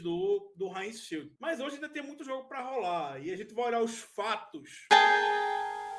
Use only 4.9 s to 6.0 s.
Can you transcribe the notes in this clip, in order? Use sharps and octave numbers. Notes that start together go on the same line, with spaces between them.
G#4 A#4 G5 A5